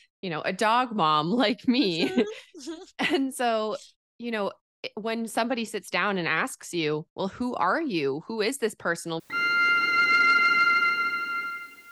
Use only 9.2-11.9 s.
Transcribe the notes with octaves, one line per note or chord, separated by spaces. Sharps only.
F6 C7